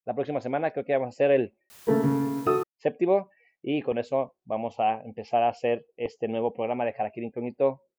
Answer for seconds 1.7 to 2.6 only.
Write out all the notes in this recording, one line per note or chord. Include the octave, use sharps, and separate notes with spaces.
C#3 A3 A#3
C#3
F#4 A4 D#6 E6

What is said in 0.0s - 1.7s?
La próxima semana creo que vamos a hacer el